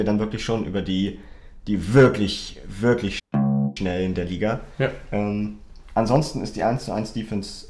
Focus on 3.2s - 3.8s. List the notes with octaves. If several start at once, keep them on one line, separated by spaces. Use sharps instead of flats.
C#2